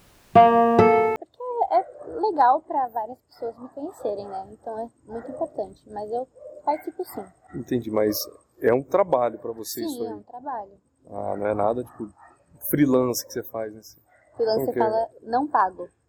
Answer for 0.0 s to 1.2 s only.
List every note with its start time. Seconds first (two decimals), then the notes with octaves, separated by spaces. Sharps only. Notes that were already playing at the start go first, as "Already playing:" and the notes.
0.35 A#3
0.79 A4